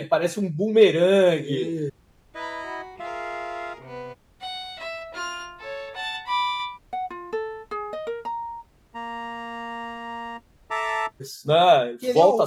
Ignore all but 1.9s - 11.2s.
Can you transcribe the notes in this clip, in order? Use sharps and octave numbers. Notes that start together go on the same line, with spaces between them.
E4 B4 D#5 A#5 B5
F#4
F4 G#4 A#4 E5 F5
C3 B3
F#5
E5
F4 F6
A4 C#5
F#5 A5
B5 D6
F#5
F4
A4
G#4
D#5
A#4
A#5
A#3 A#5
A4 E5 A5 A#5 D6